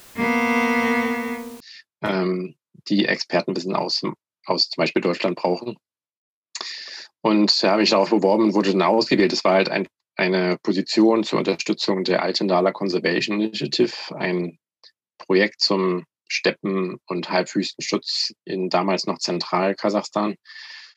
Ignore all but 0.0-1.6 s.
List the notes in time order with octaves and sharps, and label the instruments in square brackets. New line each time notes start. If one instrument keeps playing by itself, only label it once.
[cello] A#3 B3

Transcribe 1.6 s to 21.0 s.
ähm, die Expertenwissen aus, aus zum Beispiel Deutschland brauchen. Und da habe ich darauf beworben und wurde dann ausgewählt. Es war halt ein, eine Position zur Unterstützung der Altendaler Conservation Initiative, ein Projekt zum Steppen- und Halbwüstenschutz in damals noch Zentral-Kasachstan.